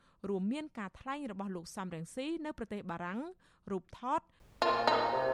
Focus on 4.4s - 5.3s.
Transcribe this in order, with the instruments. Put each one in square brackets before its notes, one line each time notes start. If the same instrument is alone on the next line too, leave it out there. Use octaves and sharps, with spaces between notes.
[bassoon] A#2 [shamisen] F4
[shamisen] D#4
[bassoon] C3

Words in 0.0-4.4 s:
រួមមានការថ្លែងរបស់លោកសំរងស៊ីនៅប្រទេសបារាំងរូបថត